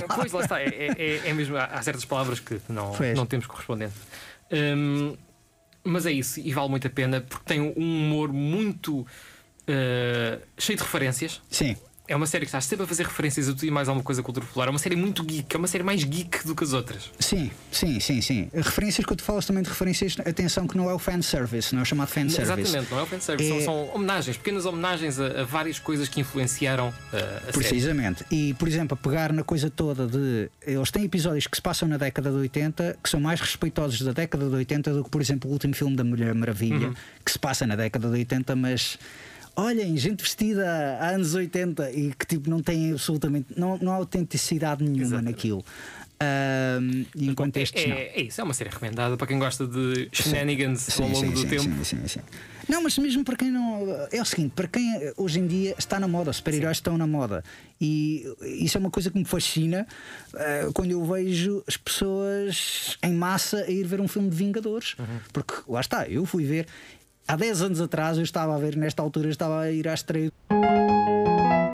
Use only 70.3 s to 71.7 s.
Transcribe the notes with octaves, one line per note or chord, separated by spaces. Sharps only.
G#3 G#5
F5
G#3
G#5
G#2 G#5
G#3
F3 G#5
G#5
B3
E5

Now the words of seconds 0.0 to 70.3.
Pois, lá está, é, é, é mesmo, há certas palavras que não, não temos correspondente. Um, mas é isso, e vale muito a pena porque tem um humor muito uh, cheio de referências. Sim é uma série que está sempre a fazer referências a tudo e mais alguma coisa cultura popular. É uma série muito geek, é uma série mais geek do que as outras. Sim, sim, sim, sim. Referências que tu falas também de referências, atenção que não é o fanservice, não é o chamado fanservice. Exatamente, não é o fanservice, é... são, são homenagens, pequenas homenagens a, a, várias coisas que influenciaram uh, a Precisamente. Série. E, por exemplo, a pegar na coisa toda de. Eles têm episódios que se passam na década de 80 que são mais respeitosos da década de 80 do que, por exemplo, o último filme da Mulher Maravilha, uhum. que se passa na década de 80, mas olhem, gente vestida há anos 80 e que tipo não tem absolutamente, não, não há autenticidade nenhuma naquilo. Um, enquanto é, é. É isso, é uma série recomendada para quem gosta de shenanigans sim, ao longo sim, do sim, tempo. Sim, sim, sim. Não, mas mesmo para quem não. É o seguinte, para quem hoje em dia está na moda, os super-heróis estão na moda. E isso é uma coisa que me fascina uh, quando eu vejo as pessoas em massa a ir ver um filme de Vingadores. Uhum. Porque lá está, eu fui ver há 10 anos atrás eu estava a ver, nesta altura, estava a ir à estreia